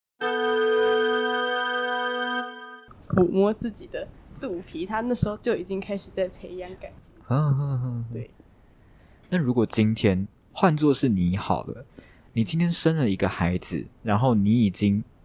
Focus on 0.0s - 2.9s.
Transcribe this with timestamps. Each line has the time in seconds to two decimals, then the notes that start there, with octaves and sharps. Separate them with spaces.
0.21 B3 A4 G6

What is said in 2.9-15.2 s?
抚摸自己的肚皮，她那时候就已经开始在培养感情。嗯，对。那如果今天换作是你好了，你今天生了一个孩子，然后你已经